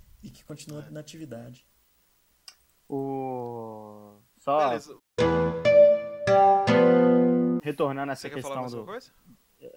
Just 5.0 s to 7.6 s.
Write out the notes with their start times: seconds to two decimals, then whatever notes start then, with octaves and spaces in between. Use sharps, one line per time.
5.18 E2 B4
5.65 D5
6.27 G3
6.67 F3 B3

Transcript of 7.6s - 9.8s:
retornando a essa Você quer falar questão do. uma coisa?